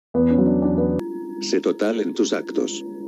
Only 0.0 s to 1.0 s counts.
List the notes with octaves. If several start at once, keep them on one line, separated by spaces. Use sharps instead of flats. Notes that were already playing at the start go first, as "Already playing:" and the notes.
E2 B3
C#4
F#3
D4
E2 D4
B3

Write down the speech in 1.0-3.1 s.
Sé total en tus actos.